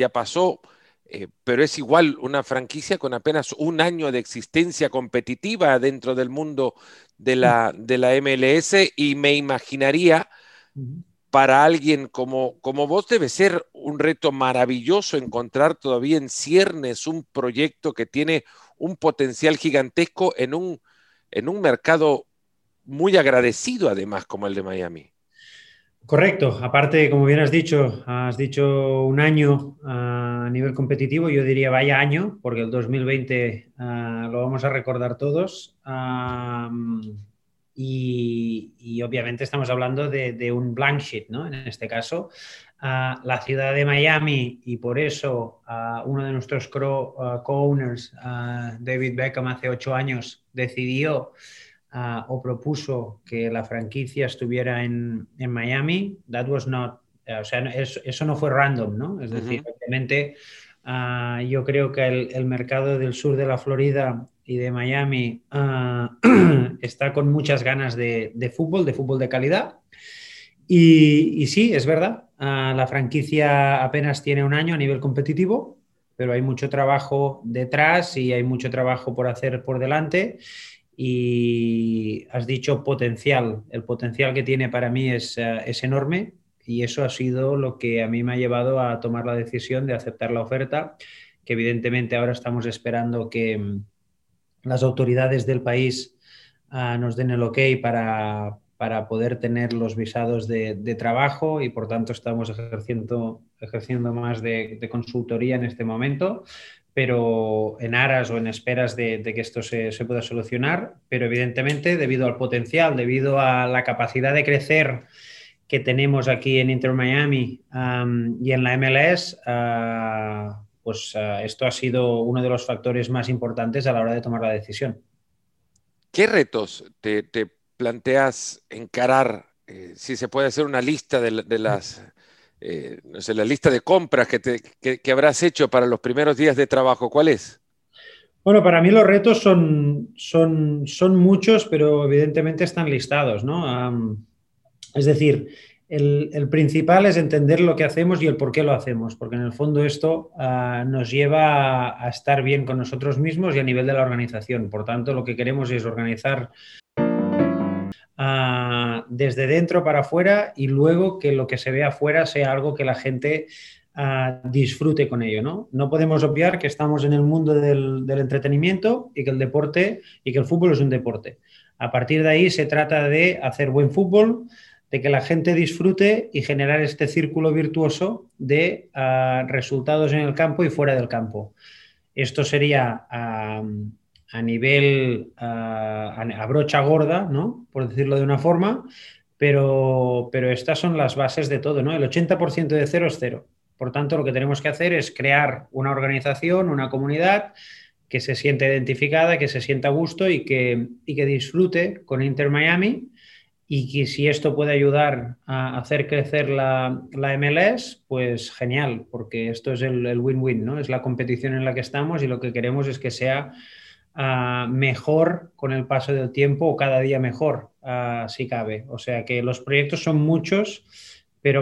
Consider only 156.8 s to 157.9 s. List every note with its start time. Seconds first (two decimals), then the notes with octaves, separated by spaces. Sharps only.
156.97 F3 A#3 D4
157.18 G2
157.32 D4
157.39 F3 C#4 E4
157.60 G2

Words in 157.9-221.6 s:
ah, desde dentro para afuera y luego que lo que se ve afuera sea algo que la gente ah, disfrute con ello. ¿no? no podemos obviar que estamos en el mundo del, entretenimiento y que el deporte y que el fútbol es un deporte. A partir de ahí se trata de hacer buen fútbol, de que la gente disfrute y generar este círculo virtuoso de uh, resultados en el campo y fuera del campo. Esto sería a nivel, a brocha gorda, ¿no? por decirlo de una forma, pero, pero estas son las bases de todo. ¿no? El 80% de cero es cero. Por tanto, lo que tenemos que hacer es crear una organización, una comunidad que se sienta identificada, que se sienta a gusto y que, y que disfrute con Inter Miami y que si esto puede ayudar a hacer crecer la, la MLS, pues genial, porque esto es el win-win, ¿no? Es la competición en la que estamos y lo que queremos es que sea uh, mejor con el paso del tiempo o cada día mejor, uh, si cabe. O sea que los proyectos son muchos, pero